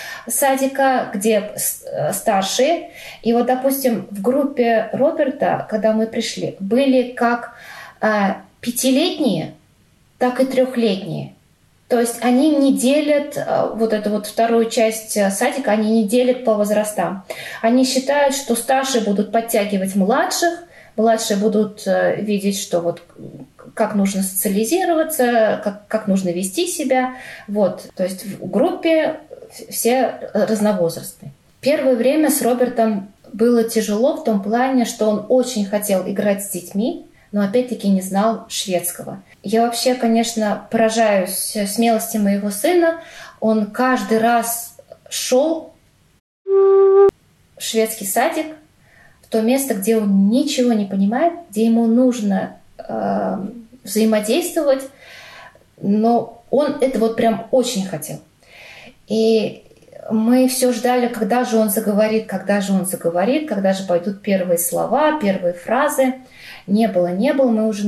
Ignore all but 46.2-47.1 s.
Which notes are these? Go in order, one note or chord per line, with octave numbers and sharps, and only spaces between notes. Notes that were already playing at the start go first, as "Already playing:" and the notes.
G4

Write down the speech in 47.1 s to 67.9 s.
в шведский садик, то место, где он ничего не понимает, где ему нужно э, взаимодействовать, но он это вот прям очень хотел. И мы все ждали, когда же он заговорит, когда же он заговорит, когда же пойдут первые слова, первые фразы. Не было, не было, мы уже